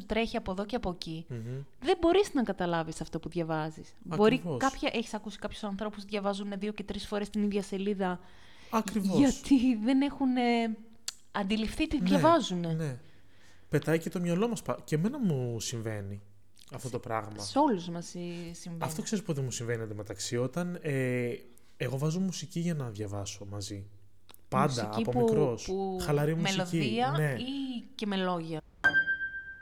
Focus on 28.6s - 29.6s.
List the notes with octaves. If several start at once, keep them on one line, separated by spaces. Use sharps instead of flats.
G6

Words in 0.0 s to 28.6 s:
τρέχει από εδώ και από δεν μπορείς να καταλάβεις αυτό που διαβάζεις. Μπορεί κάποια, έχεις ακούσει κάποιους ανθρώπους που διαβάζουν δύο και τρεις φορές την ίδια σελίδα Ακριβώς. Γιατί δεν έχουν ε, αντιληφθεί τι ναι, διαβάζουν. Ναι. Πετάει και το μυαλό μας. Και εμένα μου συμβαίνει αυτό το πράγμα. Σε όλους μας συμβαίνει. Αυτό ξέρεις πότε μου συμβαίνει εντωμεταξύ. Όταν ε, εγώ βάζω μουσική για να διαβάσω μαζί. Πάντα, μουσική από που, μικρός. Που Χαλαρή μουσική. Μελωδία ναι. ή και με λόγια.